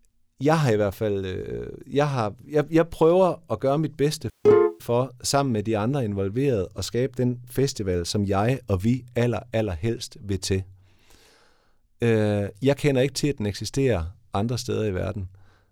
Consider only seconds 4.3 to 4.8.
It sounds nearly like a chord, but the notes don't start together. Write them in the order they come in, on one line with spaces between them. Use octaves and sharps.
G#4 A4 F4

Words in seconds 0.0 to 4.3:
jeg har i hvert fald, øh, jeg, har, jeg, jeg prøver at gøre mit bedste